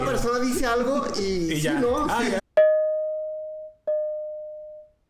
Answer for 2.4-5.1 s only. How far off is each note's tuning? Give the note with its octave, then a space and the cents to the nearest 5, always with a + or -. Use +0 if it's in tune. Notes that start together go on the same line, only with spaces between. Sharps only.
D#5 -5
D#5 -35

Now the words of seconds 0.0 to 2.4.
una persona dice algo y, Y sí, ya. ¿no? Ah, sí, ya.